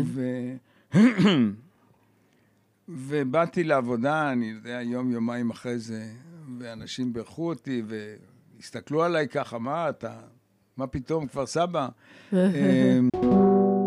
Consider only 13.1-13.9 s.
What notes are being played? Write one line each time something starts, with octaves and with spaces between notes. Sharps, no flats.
F#4
B3
G3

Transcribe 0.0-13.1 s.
ו... ובאתי לעבודה, אני יודע, יום, יומיים אחרי זה, ואנשים בירכו אותי והסתכלו עליי ככה, מה אתה, מה פתאום, כפר סבא?